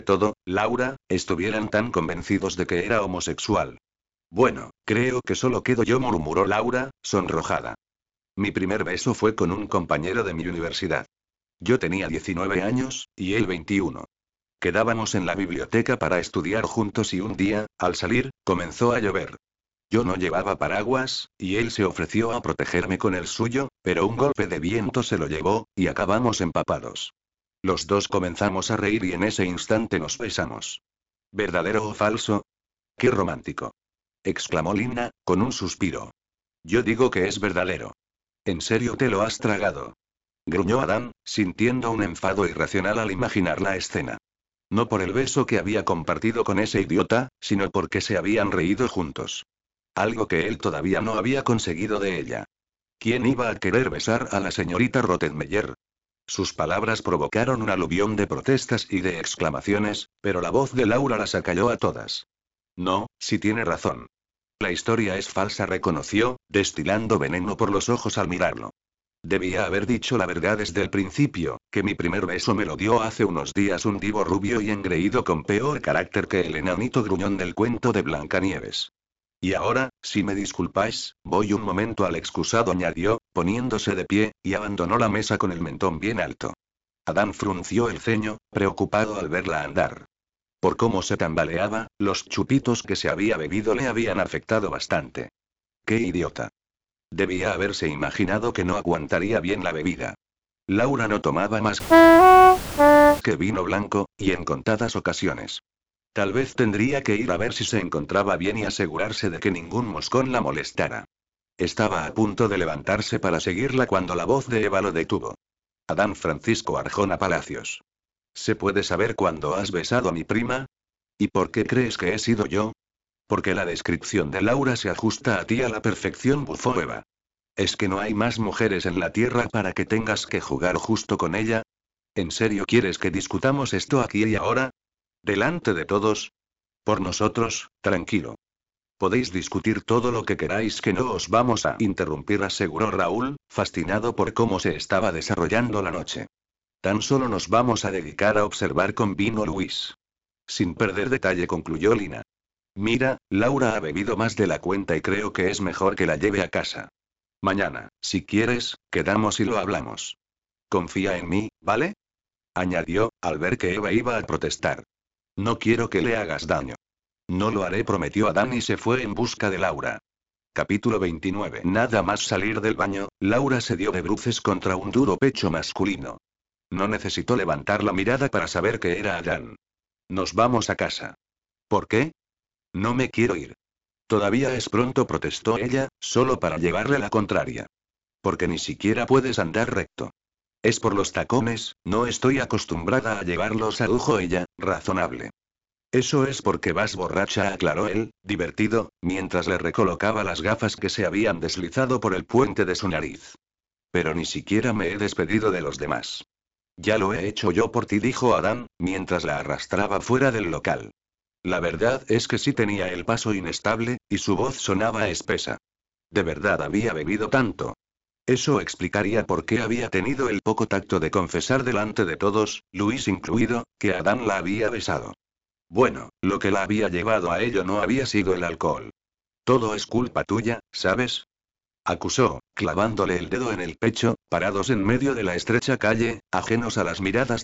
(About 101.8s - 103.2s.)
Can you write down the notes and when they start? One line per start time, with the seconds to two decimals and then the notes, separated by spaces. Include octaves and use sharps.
101.91 E4
102.20 F#4
102.79 D4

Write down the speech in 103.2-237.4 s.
que vino blanco, y en contadas ocasiones. Tal vez tendría que ir a ver si se encontraba bien y asegurarse de que ningún moscón la molestara. Estaba a punto de levantarse para seguirla cuando la voz de Eva lo detuvo. Adán Francisco Arjona Palacios. ¿Se puede saber cuándo has besado a mi prima? ¿Y por qué crees que he sido yo? Porque la descripción de Laura se ajusta a ti a la perfección, bufó Eva. ¿Es que no hay más mujeres en la Tierra para que tengas que jugar justo con ella? ¿En serio quieres que discutamos esto aquí y ahora? ¿Delante de todos? Por nosotros, tranquilo. Podéis discutir todo lo que queráis que no os vamos a interrumpir, aseguró Raúl, fascinado por cómo se estaba desarrollando la noche. Tan solo nos vamos a dedicar a observar con vino Luis. Sin perder detalle concluyó Lina. Mira, Laura ha bebido más de la cuenta y creo que es mejor que la lleve a casa. Mañana, si quieres, quedamos y lo hablamos. Confía en mí, ¿vale? añadió, al ver que Eva iba a protestar. No quiero que le hagas daño. No lo haré, prometió Adán y se fue en busca de Laura. Capítulo 29. Nada más salir del baño, Laura se dio de bruces contra un duro pecho masculino. No necesitó levantar la mirada para saber que era Adán. Nos vamos a casa. ¿Por qué? No me quiero ir. Todavía es pronto, protestó ella, solo para llevarle la contraria. Porque ni siquiera puedes andar recto. Es por los tacones, no estoy acostumbrada a llevarlos, adujo ella, razonable. Eso es porque vas borracha, aclaró él, divertido, mientras le recolocaba las gafas que se habían deslizado por el puente de su nariz. Pero ni siquiera me he despedido de los demás. Ya lo he hecho yo por ti, dijo Adán, mientras la arrastraba fuera del local. La verdad es que sí tenía el paso inestable, y su voz sonaba espesa. De verdad había bebido tanto. Eso explicaría por qué había tenido el poco tacto de confesar delante de todos, Luis incluido, que Adán la había besado. Bueno, lo que la había llevado a ello no había sido el alcohol. Todo es culpa tuya, ¿sabes? Acusó, clavándole el dedo en el pecho, parados en medio de la estrecha calle, ajenos a las miradas